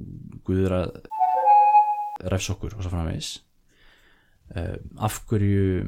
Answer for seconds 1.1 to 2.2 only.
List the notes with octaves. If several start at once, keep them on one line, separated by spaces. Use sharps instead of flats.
A5
F#5
A5
C5
G#5